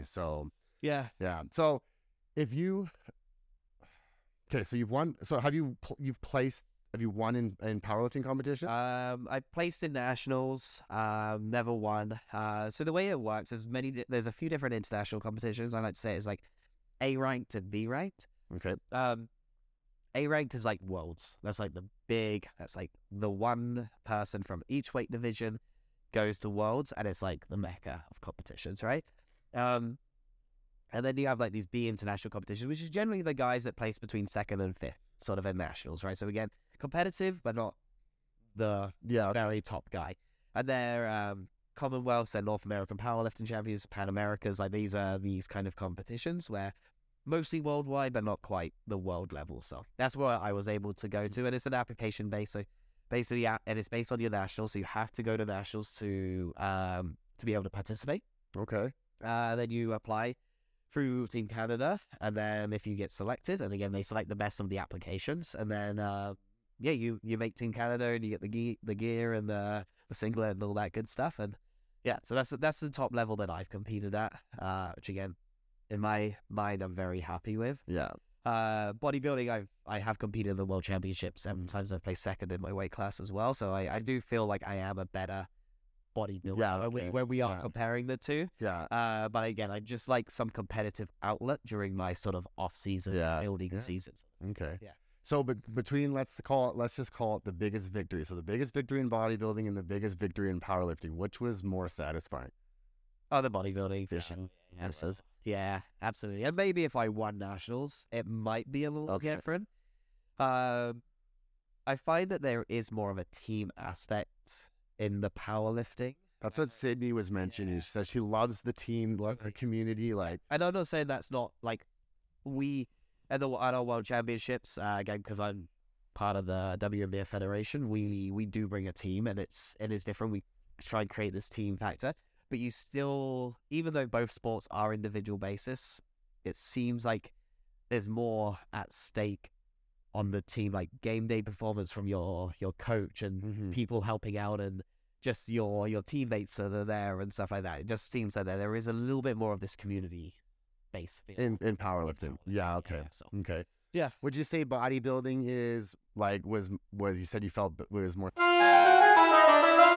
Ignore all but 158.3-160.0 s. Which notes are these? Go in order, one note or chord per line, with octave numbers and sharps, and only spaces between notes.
F4 F5
G#5
G5
F#4 F#5
G#4 G#5
E4 E5
D#4 D#5
D4 D5
E4 E5
F4 F5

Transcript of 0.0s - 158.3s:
So Yeah. yeah. So if you okay, so you've won. So have you pl- you've placed? Have you won in in powerlifting competition? Um, I placed in nationals. Um, never won. Uh, so the way it works is many. There's a few different international competitions. I like to say it's like A ranked and B ranked. okay. Um, A ranked is like worlds. That's like the big. That's like the one person from each weight division goes to worlds, and it's like the mecca of competitions, right? Um, and then you have like these B international competitions, which is generally the guys that place between second and fifth, sort of in nationals, right? So again, competitive, but not the Yeah. very top guy. And they're um, Commonwealths, they're North American powerlifting champions, Pan Americas. Like these are these kind of competitions where mostly worldwide, but not quite the world level. So that's where I was able to go to, and it's an application based. So basically, and it's based on your nationals. So you have to go to nationals to um, to be able to participate. Okay. Uh, then you apply through Team Canada, and then if you get selected, and again they select the best of the applications, and then uh, yeah, you you make Team Canada, and you get the gear, the gear, and the the singlet, and all that good stuff, and yeah, so that's that's the top level that I've competed at, uh, which again, in my mind, I'm very happy with. Yeah. Uh, bodybuilding, I've I have competed in the world championship seven times. I've placed second in my weight class as well, so I, I do feel like I am a better bodybuilder Yeah, when, we, okay. when we are Yeah. comparing the two. Yeah. Uh, but again, I just like some competitive outlet during my sort of off season Yeah, building yeah. season. Okay. Yeah. So, but between let's call it, let's just call it the biggest victory. So, the biggest victory in bodybuilding and the biggest victory in powerlifting, which was more satisfying? Oh, the bodybuilding for Yeah. Yeah. Yeah, absolutely. And maybe if I won nationals, it might be a little Okay. different. Um, I find that there is more of a team aspect in the powerlifting. That's what Sydney was mentioning. She says she loves the team, loves the community. Like, And I'm not saying that's not like we at the at our world championships uh, again because I'm part of the WNBF Federation. We we do bring a team, and it's it is different. We try and create this team factor, but you still, even though both sports are individual basis, it seems like there's more at stake on the team, like game day performance from your your coach and Mhm. people helping out and just your your teammates that are there and stuff like that. It just seems like there there is a little bit more of this community base feel. in, in powerlifting. Yeah. Okay. yeah, so- Okay. Yeah. Would you say bodybuilding is like, was, was you said you felt it was more